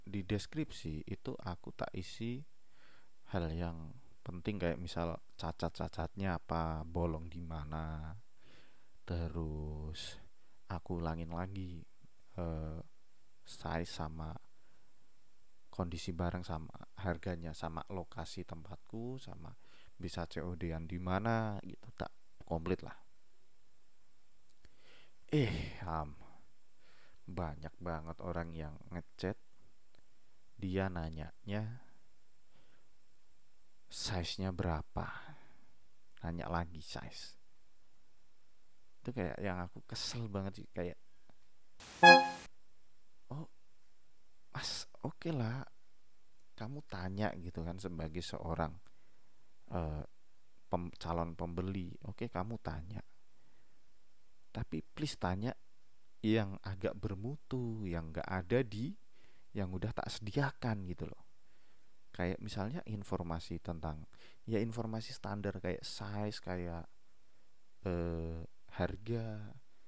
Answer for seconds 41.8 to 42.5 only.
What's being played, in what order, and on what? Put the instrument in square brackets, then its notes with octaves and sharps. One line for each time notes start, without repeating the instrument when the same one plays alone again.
[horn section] F3 C4 G#5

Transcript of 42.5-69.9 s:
oh mas oke okay lah kamu tanya gitu kan sebagai seorang uh, pem, calon pembeli. Oke okay, kamu tanya. Tapi please tanya yang agak bermutu yang gak ada di yang udah tak sediakan gitu loh. Kayak misalnya informasi tentang ya informasi standar kayak size kayak uh, harga